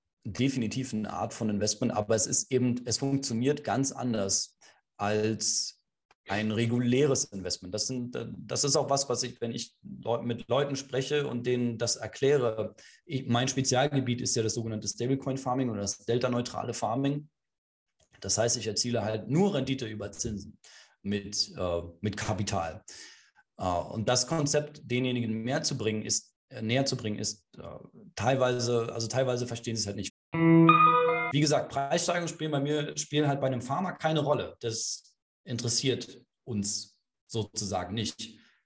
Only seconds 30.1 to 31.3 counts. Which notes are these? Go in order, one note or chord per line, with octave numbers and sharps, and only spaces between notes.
E3
D#6
B4
F5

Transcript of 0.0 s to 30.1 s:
definitiv eine Art von Investment, aber es ist eben, es funktioniert ganz anders als ein reguläres Investment. Das, sind, das ist auch was, was ich, wenn ich mit Leuten spreche und denen das erkläre, ich, mein Spezialgebiet ist ja das sogenannte Stablecoin Farming oder das delta-neutrale Farming. Das heißt, ich erziele halt nur Rendite über Zinsen mit, äh, mit Kapital. Äh, und das Konzept denjenigen mehr zu bringen, ist äh, näher zu bringen, ist äh, teilweise, also teilweise verstehen sie es halt nicht.